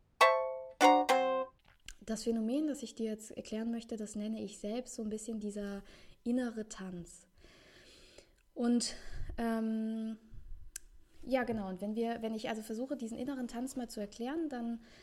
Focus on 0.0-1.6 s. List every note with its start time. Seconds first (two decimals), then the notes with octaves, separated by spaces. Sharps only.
0.21 C5 E5 A5 C#6
0.81 D4 F#4 C5 A#5
1.09 F#3 C4 C5